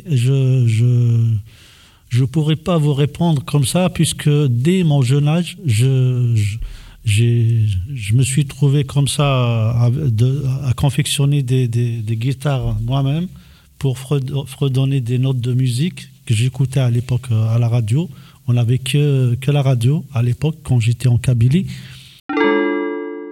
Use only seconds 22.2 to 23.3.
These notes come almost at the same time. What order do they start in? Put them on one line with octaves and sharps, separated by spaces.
D4 E4 A4 F4 G#3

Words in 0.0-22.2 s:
Je je je pourrais pas vous répondre comme ça puisque dès mon jeune âge, je je, je me suis trouvé comme ça à, de- à confectionner des, des- des guitares moi-même pour fred- fredonner des notes de musique que j'écoutais à l'époque euh, à la radio. On n'avait que, que la radio à l'époque quand j'étais en Kabylie.